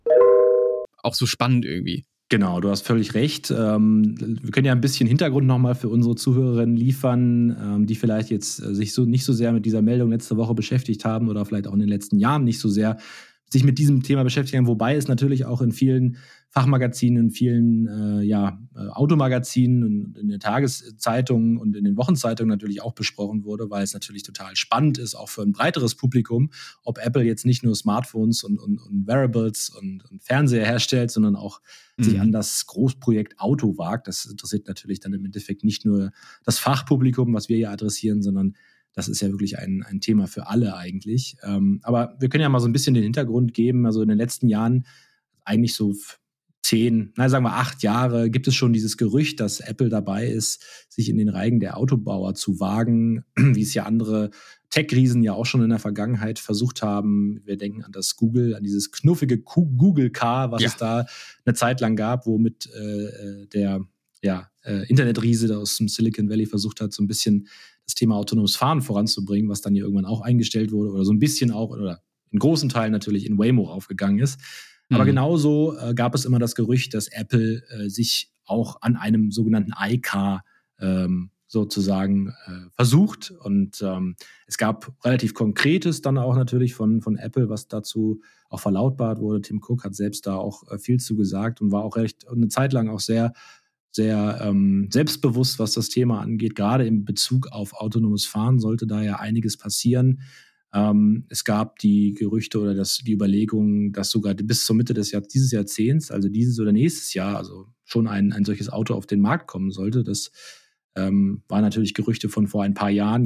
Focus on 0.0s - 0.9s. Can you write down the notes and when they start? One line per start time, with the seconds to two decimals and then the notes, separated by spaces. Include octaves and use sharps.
0.06 A#4
0.10 D#5
0.14 B4
0.17 G4
0.21 C6